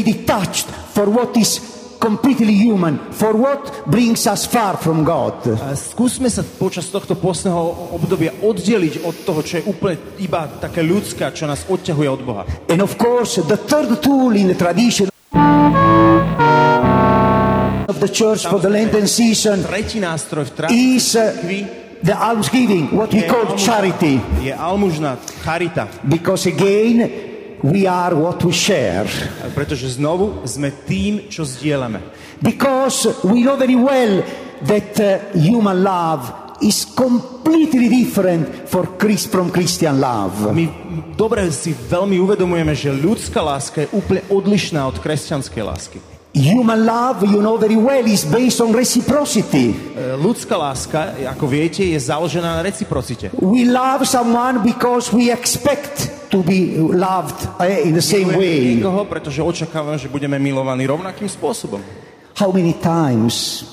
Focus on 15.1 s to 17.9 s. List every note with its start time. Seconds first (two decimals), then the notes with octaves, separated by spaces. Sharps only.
15.34 B1 E3 A3 D4
15.75 A2 C#5
16.39 B2 D3 A#4
16.83 C2 G2 C3 A3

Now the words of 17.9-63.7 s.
of the church for the Lenten season Tretí nástroj v tradícii is uh, the almsgiving, what we call almužna. charity. Je almužna, charita. Because again, we are what we share. Pretože znovu sme tým, čo zdieľame. Because we know very well that uh, human love is completely different for Christ from Christian love. My dobre si veľmi uvedomujeme, že ľudská láska je úplne odlišná od kresťanskej lásky. Human love, you know very well, is based on reciprocity. E, Ľudská láska, ako viete, je založená na reciprocite. We love someone because we expect to be loved eh, in the same way. niekoho, pretože očakávame, že budeme milovaní rovnakým spôsobom. How many times